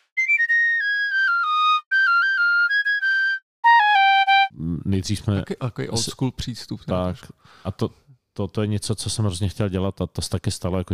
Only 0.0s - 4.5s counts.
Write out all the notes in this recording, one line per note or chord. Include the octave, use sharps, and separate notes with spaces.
C7
D7
A#6
A#6
G#6
G6
F6
D#6
G6
F6
G6
F6
G#6
G#6
G6
A#5
G#5
G5
G5